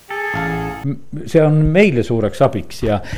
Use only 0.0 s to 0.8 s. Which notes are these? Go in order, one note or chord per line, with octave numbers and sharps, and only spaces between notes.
G#4 A4
A1 F5 A5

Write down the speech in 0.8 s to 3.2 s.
see on meile suureks abiks ja,